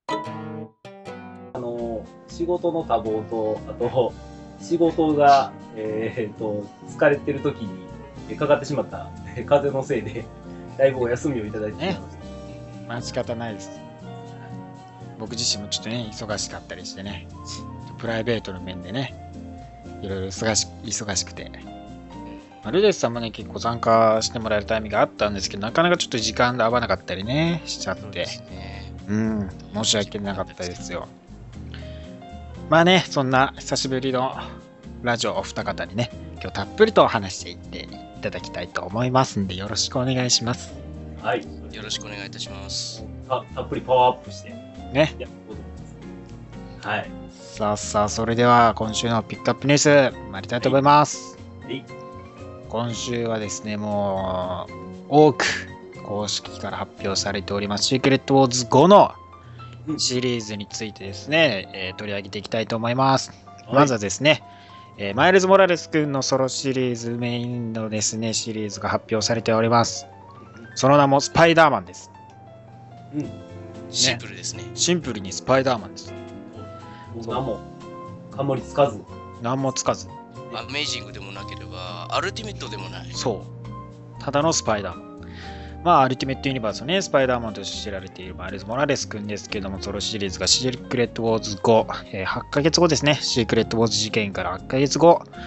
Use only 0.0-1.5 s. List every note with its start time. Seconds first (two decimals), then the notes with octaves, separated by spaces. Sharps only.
0.09 D2 C#4 D#4 A4 B5
0.24 D2 A2 D#3
0.85 G3
1.05 G2 F#3 B3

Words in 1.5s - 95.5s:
あの、仕事の多忙と、あと、仕事が、えー、と、疲れてる時にえーかかってしまった、えー風邪のせいで、だいぶお休みをいただいてしまいました。まあ仕方ないです。僕自身もちょっとね、忙しかったりしてね、プライベートの面でね、いろいろ忙し忙しくて。まあルデスさんもね、結構参加してもらえるタイミングがあったんですけど、なかなかちょっと時間が合わなかったりね、しちゃって、ねうん、申し訳なかったですよ。まあね、そんな久しぶりのラジオお二方にね、今日たっぷりと話していっていただきたいと思いますんで、よろしくお願いします。はい。よろしくお願いいたします。たたっぷりパワーアップして、ね。はい。さあさあ、それでは今週のピックアップニュース、参りたいと思います。はい。今週はですね、もう、多く 公式から発表されております、シークレットウォーズ5の うんシリーズについてですね、えー取り上げていきたいと思います。はいまずはですね、えーマイルズ・モラレス君のソロシリーズ、メインのですね、シリーズが発表されております。その名もスパイダーマンです。うん。シンプルですね。シンプルにスパイダーマンです。もう何も、かもりつかず。何もつかず。アメイジングでもなければ、アルティメットでもない。そう。ただのスパイダーマン。まあ、アルティメットユニバースのね、スパイダーマンとして知られているマイルズ・モラレス君ですけども、ソロシリーズがシークレット・ウォーズ後、えー8ヶ月後ですね、シークレット・ウォーズ事件から8ヶ月後